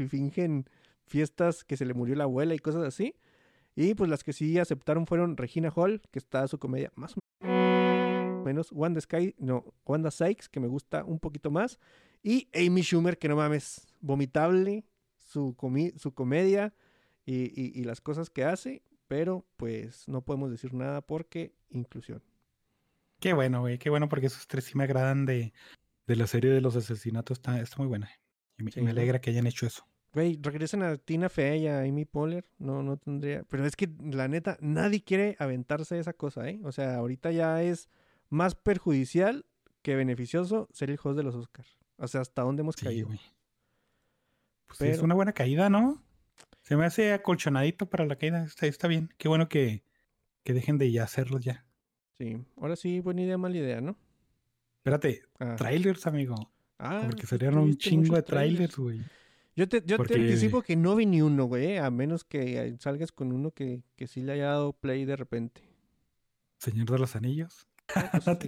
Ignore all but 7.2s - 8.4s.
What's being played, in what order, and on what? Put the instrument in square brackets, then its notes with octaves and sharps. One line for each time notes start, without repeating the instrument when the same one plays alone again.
[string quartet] F#3 B3